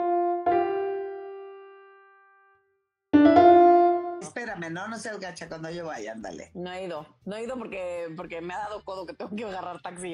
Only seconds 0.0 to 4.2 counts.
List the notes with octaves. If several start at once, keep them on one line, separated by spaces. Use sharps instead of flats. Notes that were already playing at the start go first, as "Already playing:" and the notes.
Already playing: F4
F4
G4
D4
E4
F4